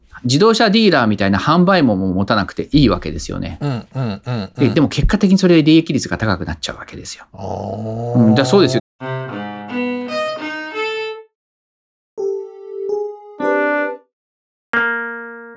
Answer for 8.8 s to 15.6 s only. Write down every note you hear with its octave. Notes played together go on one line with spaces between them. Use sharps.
C3
G#2
B3
D#5
D#4
A4
G4 A4
G#4
C4 D4 G4 B4
A#3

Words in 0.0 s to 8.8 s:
自動車ディーラーみたいな販売網も持たなくていいわけですよね。うんうんうんうん、でも結果的にそれで利益率が高くなっちゃうわけですよ。うん、だそうですよ。